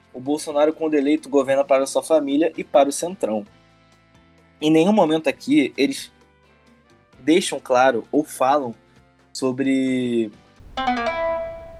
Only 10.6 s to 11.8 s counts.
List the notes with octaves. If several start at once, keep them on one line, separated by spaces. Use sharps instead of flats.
C4
B3
A#3
E4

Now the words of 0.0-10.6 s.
o Bolsonaro, quando eleito, governa para a sua família e para o Centrão. Em nenhum momento aqui eles deixam claro ou falam sobre.